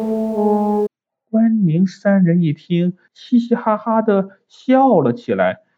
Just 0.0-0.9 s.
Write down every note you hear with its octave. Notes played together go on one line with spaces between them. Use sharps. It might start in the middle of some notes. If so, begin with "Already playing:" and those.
Already playing: A3
G#3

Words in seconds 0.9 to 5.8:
关宁三人一听，嘻嘻哈哈的笑了起来，